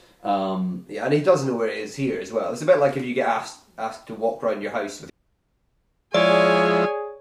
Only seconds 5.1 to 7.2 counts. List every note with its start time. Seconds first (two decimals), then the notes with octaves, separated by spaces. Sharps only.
6.14 F3 G#3 E4 G#4 C#5 D5 G#5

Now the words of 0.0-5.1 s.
Um, Yeah, and he doesn't know where it is here as well. It's a bit like if you get asked asked to walk around your house with